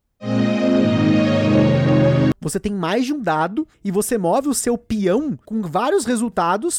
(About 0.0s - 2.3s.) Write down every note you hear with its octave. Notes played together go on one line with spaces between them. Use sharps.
A#2 G#3 C4 D#5
G#2 D#3 A#3 D#4
C#5
F2 C3 D#3 G#3 D#4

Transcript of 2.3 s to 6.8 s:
Você tem mais de um dado e você move o seu peão com vários resultados,